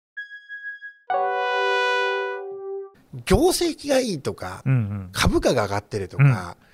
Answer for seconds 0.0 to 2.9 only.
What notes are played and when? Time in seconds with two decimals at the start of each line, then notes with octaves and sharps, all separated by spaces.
0.17 G#6
1.10 G4 B4 C#5 F#5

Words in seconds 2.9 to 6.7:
業績がいいとか、うんうん、株価が上がってるとか、